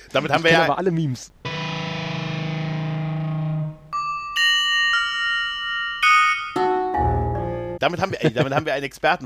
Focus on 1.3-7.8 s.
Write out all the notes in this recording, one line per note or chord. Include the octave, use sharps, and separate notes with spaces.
D#3 B4
D6
A#6 F7 F#7
F6
D#6 F#6 C#7 D#7 G7
D#4 F#4 E6
A#1 D#2 E4 F5 G#5
F3 D5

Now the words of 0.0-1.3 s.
Damit haben wir Ich kenn ja, aber alle Memes.